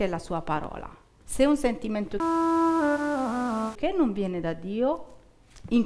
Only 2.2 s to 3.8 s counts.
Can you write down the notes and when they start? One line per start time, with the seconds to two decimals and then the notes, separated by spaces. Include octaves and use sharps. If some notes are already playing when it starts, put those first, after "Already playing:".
Already playing: E4
2.81 D4
2.98 D4
3.16 C4
3.27 A3
3.32 B3
3.50 A3